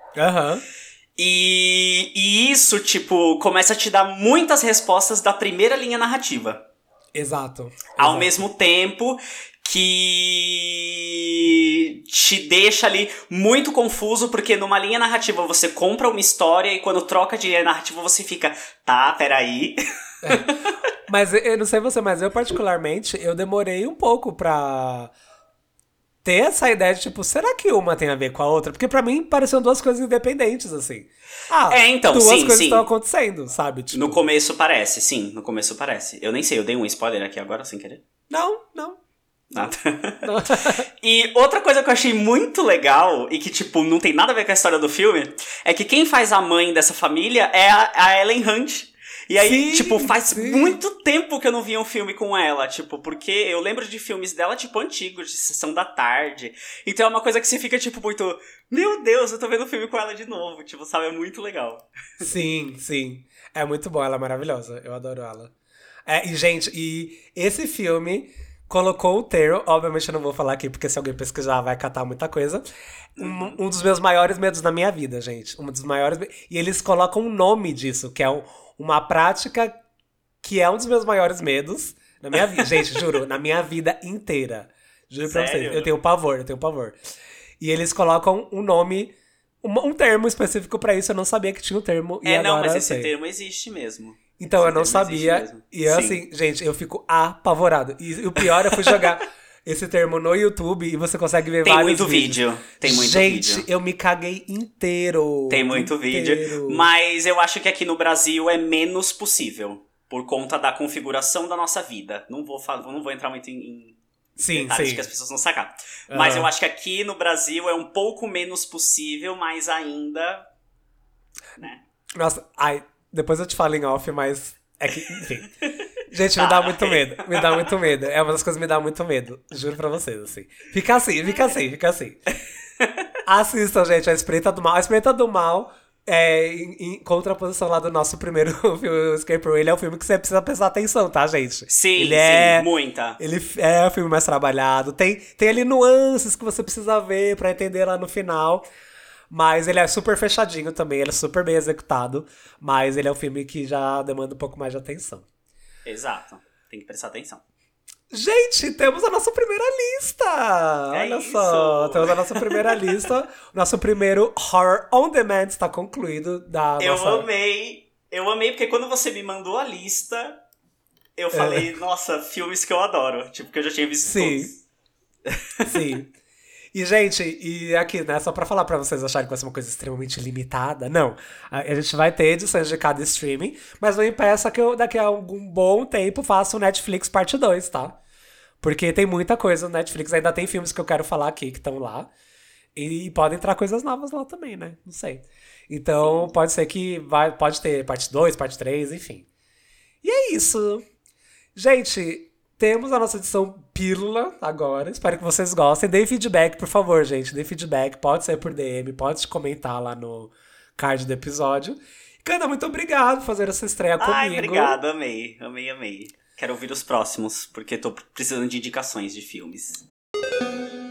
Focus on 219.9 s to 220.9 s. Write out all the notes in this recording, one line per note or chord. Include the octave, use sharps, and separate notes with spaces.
G#4
C5
B4
B3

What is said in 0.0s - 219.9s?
Aham. E, e isso, tipo, começa a te dar muitas respostas da primeira linha narrativa. Exato. Ao exato. mesmo tempo que te deixa ali muito confuso, porque numa linha narrativa você compra uma história e quando troca de linha narrativa você fica, tá, peraí. Mas eu não sei você, mas eu particularmente, eu demorei um pouco pra ter essa ideia de, tipo, será que uma tem a ver com a outra? Porque pra mim pareciam duas coisas independentes, assim. Ah, É, então, duas sim, coisas sim. estão acontecendo, sabe? Tipo, No começo parece, sim, no começo parece. Eu nem sei, eu dei um spoiler aqui agora sem querer. Não, não. Nada. e outra coisa que eu achei muito legal e que, tipo, não tem nada a ver com a história do filme é que quem faz a mãe dessa família é a, a Ellen Hunt. E aí, Sim, tipo, faz sim. muito tempo que eu não via um filme com ela, tipo, porque eu lembro de filmes dela, tipo, antigos, de Sessão da Tarde. Então é uma coisa que você fica, tipo, muito. Meu Deus, eu tô vendo um filme com ela de novo, tipo, sabe? É muito legal. Sim, sim. É muito bom, ela é maravilhosa. Eu adoro ela. É, e, gente, e esse filme colocou o termo, obviamente eu não vou falar aqui, porque se alguém pesquisar vai catar muita coisa. Um, um dos meus maiores medos na minha vida, gente. Um dos maiores. E eles colocam um nome disso, que é um- uma prática que é um dos meus maiores medos na minha vida. gente, juro, na minha vida inteira. Juro pra Sério? vocês. Eu tenho pavor, eu tenho pavor. E eles colocam um nome. Um, termo específico pra isso, eu não sabia que tinha um termo. e é, não, agora mas eu esse sei. termo existe mesmo. Então eu não Esse termo existe sabia. E eu, Sim. assim, gente, eu fico apavorado. E, o pior, eu fui jogar esse termo no YouTube e você consegue ver Tem vários muito vídeos. vídeo. Tem muito gente, vídeo. eu me caguei inteiro. Tem muito vídeo. inteiro. Mas eu acho que aqui no Brasil é menos possível. Por conta da configuração da nossa vida. Não vou, não vou entrar muito em Sim, detalhes sim. que as pessoas vão sacar. Mas Aham. eu acho que aqui no Brasil é um pouco menos possível, mas ainda. Né? Nossa, ai, depois eu te falo em off, mas é que, enfim. Gente, me Tá, dá muito ok. medo. Me dá muito medo. É uma das coisas que me dá muito medo. Juro pra vocês, assim. Fica assim, fica assim, fica assim. Assistam, gente, A Espreita do Mal. A Espreita do Mal é em, em contraposição lá do nosso primeiro filme, o Escape Room. Ele é um filme que você precisa prestar atenção, tá, gente? Sim, Ele sim, é... muita. Ele é um filme mais trabalhado. Tem, tem ali nuances que você precisa ver pra entender lá no final. Mas ele é super fechadinho também, ele é super bem executado. Mas ele é um filme que já demanda um pouco mais de atenção. Exato. Tem que prestar atenção. Gente, temos a nossa primeira lista! É Olha isso! só, temos a nossa primeira lista. Nosso primeiro Horror On Demand está concluído da Eu nossa... amei. Eu amei porque quando você me mandou a lista, eu falei, nossa, filmes que eu adoro. Tipo, que eu já tinha visto Sim. todos. Sim. E, gente, e aqui, né, só pra falar pra vocês acharem que vai ser uma coisa extremamente limitada, não. A, gente vai ter edições de cada streaming, mas não impeça que eu daqui a algum bom tempo faça o Netflix parte 2, tá? Porque tem muita coisa no Netflix, ainda tem filmes que eu quero falar aqui que estão lá. E, podem entrar coisas novas lá também, né? Não sei. Então, pode ser que vai, pode ter parte 2, parte 3, enfim. E é isso. Gente, temos a nossa edição Pílula agora. Espero que vocês gostem. Dê feedback, por favor, gente. Dê feedback. Pode ser por DM, pode comentar lá no card do episódio. Canda, muito obrigado por fazer essa estreia comigo. Ai, obrigado. Amei, amei, amei. Quero ouvir os próximos, porque tô precisando de indicações de filmes.